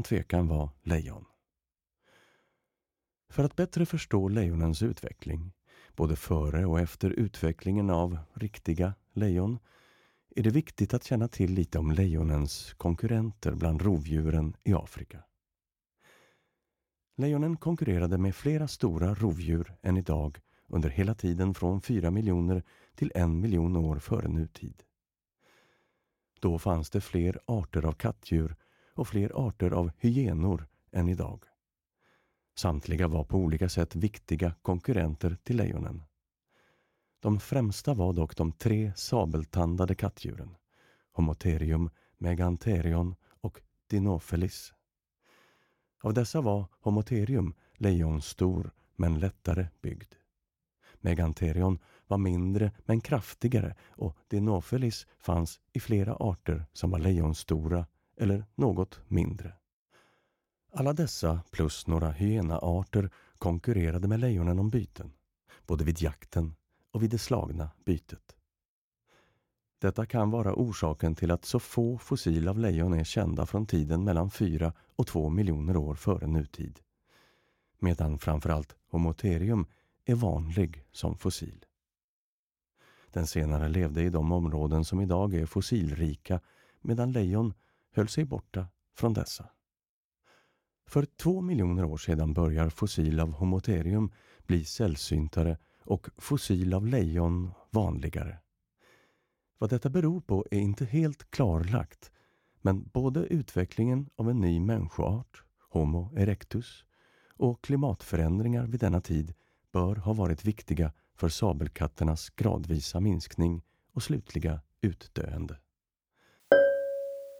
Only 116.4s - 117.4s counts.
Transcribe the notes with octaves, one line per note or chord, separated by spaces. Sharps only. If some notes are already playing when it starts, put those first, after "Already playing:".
C#5